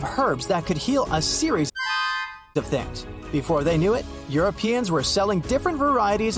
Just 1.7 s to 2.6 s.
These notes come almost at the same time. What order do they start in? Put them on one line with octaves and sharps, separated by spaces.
G6 C6 B5 A5 D#6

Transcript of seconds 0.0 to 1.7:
herbs that could heal a series